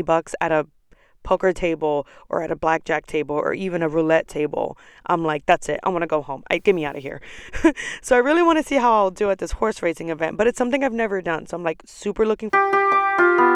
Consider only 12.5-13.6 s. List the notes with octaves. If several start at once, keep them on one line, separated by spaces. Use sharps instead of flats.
G4
G4
D6
F4
B3